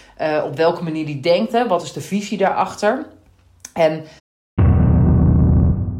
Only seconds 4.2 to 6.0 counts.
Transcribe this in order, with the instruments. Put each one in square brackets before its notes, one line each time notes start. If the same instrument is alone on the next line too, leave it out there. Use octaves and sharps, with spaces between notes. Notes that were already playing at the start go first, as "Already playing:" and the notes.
[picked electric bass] D#1 F#2 B2